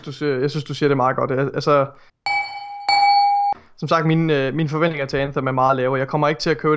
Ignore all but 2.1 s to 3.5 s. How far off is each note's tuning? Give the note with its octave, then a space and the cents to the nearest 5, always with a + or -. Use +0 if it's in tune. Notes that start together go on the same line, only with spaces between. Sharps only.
G#5 -40
G#5 -45